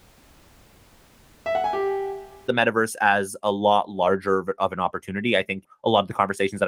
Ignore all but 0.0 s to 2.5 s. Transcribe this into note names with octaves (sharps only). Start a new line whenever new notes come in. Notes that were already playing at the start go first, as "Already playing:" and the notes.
E5
F#5
G#5
G4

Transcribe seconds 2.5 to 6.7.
the metaverse as a lot larger of an opportunity. I think a lot of the conversations that